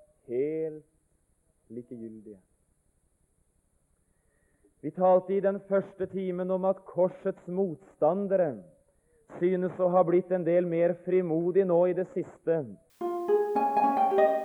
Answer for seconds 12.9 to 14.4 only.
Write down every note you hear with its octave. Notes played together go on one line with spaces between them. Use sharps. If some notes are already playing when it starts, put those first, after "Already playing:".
F4
G#4
C#4 G#5
G#5
C#4
G5
G4
D#5